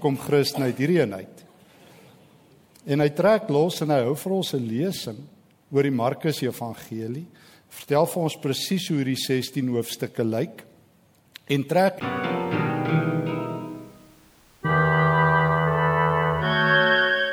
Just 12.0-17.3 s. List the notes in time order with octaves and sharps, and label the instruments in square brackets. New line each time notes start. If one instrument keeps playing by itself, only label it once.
[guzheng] F#2 C3 B3 C#5 D5 F#5
F3 A#3 A4
B2 D#3 G3 G#3 D4
D#3 E3
D#4 E4
[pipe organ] E2 B5 [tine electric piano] D#3 [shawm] G4
[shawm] A4
[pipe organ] A3 [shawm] F#4 [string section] C#5 G6 G#6